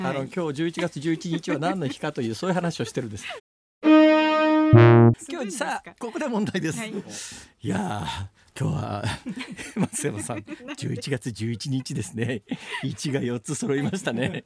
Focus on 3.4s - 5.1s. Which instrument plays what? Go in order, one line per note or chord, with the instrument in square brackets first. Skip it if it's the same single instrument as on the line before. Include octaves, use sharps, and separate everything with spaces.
[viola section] D#4
[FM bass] A#2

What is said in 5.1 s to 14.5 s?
今日さあここで問題です。はいい、やー今日は 松山さん11月11日ですね。1が4つ揃いましたね。